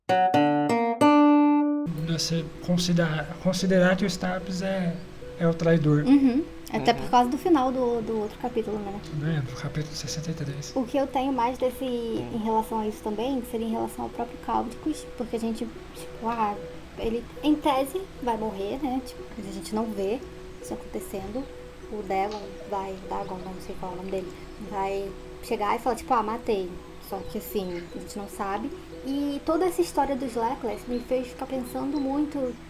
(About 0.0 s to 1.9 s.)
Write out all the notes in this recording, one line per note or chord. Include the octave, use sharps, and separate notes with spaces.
F#3
D3
A#3
D4